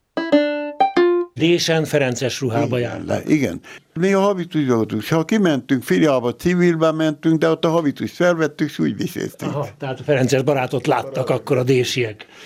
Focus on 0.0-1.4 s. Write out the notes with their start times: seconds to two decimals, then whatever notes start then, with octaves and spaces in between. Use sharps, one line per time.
0.17 E4
0.32 D4
0.80 G5
0.97 F4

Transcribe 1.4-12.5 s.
Désen Ferences ruhába igen, járnak. Le, igen. Mi a habitus voltunk. Ha kimentünk filiába, civilben mentünk, de ott a habitus felvettük, és úgy viszéztünk. Aha, tehát a Ferences barátot láttak akkor a désiek.